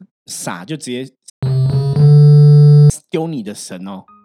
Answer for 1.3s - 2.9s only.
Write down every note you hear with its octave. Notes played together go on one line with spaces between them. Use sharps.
C3
C#3
D3